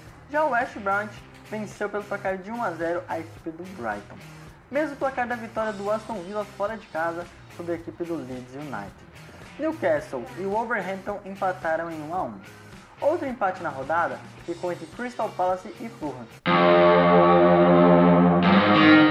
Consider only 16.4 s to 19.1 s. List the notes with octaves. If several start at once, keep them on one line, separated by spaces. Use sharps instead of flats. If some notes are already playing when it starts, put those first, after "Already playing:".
F2
G2
G#2
D#3